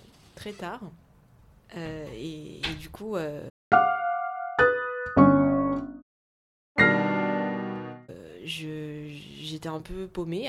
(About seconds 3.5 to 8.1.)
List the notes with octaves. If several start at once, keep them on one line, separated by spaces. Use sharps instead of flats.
F5 F#5 D6 F6
B4 D#6 F#6 A6
G1 C#4 C#6
B2 D#3 G3 D4 F6 A#6 C7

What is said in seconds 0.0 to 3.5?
très tard. Et, du coup,